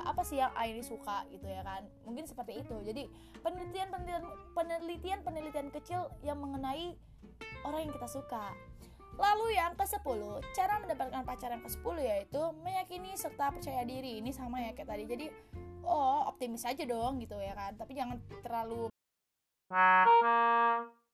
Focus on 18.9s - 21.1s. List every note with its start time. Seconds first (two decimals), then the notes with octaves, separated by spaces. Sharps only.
19.73 F#3
20.06 A#4
20.22 A#3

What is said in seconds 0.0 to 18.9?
apa sih yang Airi suka gitu ya kan mungkin seperti itu jadi penelitian penelitian penelitian penelitian kecil yang mengenai orang yang kita suka Lalu yang ke-10, cara mendapatkan pacar yang ke-10 yaitu meyakini serta percaya diri. Ini sama ya kayak tadi. Jadi oh optimis aja dong gitu ya kan tapi jangan terlalu